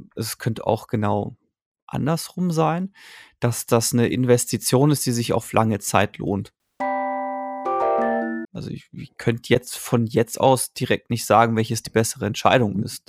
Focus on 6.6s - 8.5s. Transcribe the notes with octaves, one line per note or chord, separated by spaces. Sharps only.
C4 D5 G5 A#5 B5 B6
F4 G4 C5 G5 D6
A#4 D5 E5 F5 G5 A#5
A#3 A6
E4